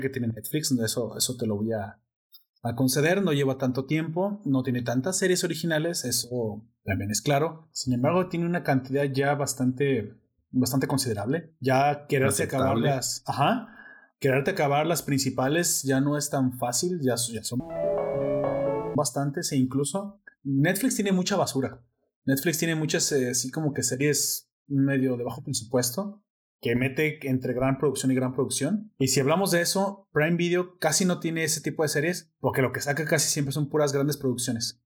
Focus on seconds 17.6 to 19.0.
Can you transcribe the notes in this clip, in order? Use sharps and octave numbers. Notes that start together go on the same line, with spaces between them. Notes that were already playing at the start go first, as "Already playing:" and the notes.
Already playing: E3
E5
D5
G#3
C#5
C#3
D5
E3 C#5
A4
E3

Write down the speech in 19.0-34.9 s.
bastantes e incluso Netflix tiene mucha basura. Netflix tiene muchas, eh, así como que series medio de bajo presupuesto que mete entre gran producción y gran producción. Y si hablamos de eso, Prime Video casi no tiene ese tipo de series, porque lo que saca casi siempre son puras grandes producciones.